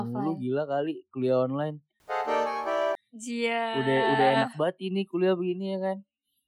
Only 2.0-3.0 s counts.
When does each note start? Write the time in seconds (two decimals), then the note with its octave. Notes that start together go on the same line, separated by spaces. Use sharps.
2.09 G#4 A4 C5 D#5 F5 F#5
2.27 A#3 D#4 G4 A4 D5 G5
2.46 G#5 C#6
2.66 E4 G4 D5